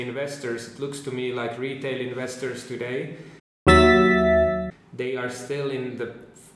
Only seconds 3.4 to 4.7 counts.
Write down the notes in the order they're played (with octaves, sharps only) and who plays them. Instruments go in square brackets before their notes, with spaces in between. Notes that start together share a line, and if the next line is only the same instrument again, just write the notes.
[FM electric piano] D#2 F#3 E5 A6 B6